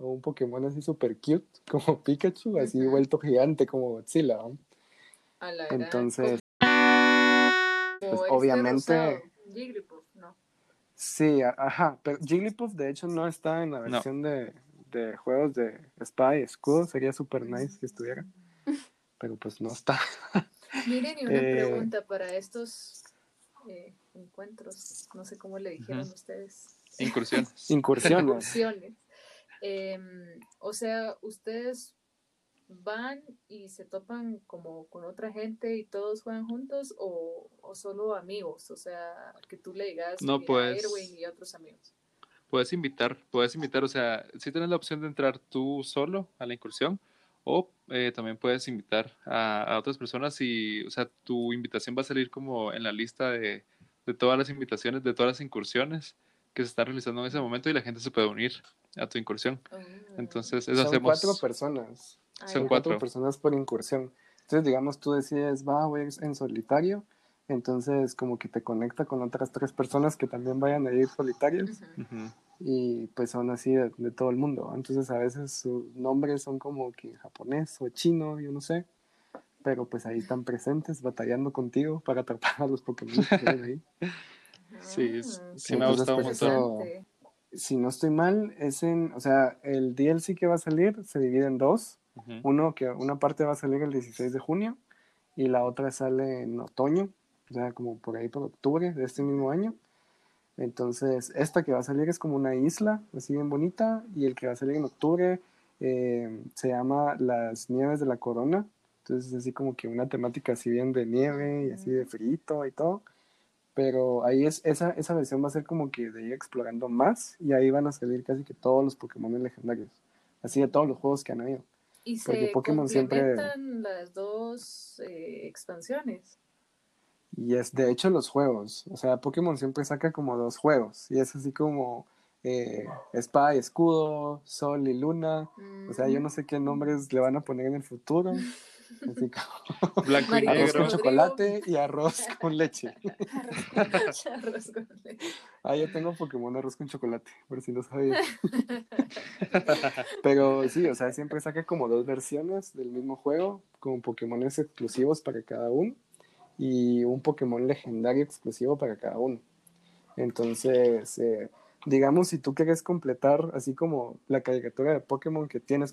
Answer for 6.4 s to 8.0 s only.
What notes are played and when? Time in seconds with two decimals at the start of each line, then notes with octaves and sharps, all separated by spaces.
6.62 B3 D4 F#4